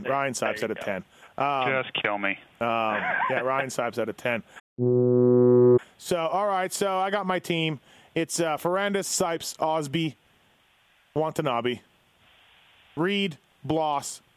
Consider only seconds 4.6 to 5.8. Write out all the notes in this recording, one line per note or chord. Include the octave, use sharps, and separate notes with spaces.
B2